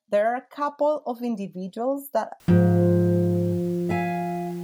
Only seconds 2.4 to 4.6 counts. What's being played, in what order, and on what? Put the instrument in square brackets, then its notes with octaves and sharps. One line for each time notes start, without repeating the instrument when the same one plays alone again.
[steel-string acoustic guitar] G#2 [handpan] F3 F4
[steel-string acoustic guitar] E5 F5 G#5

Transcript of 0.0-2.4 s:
there are a couple of individuals that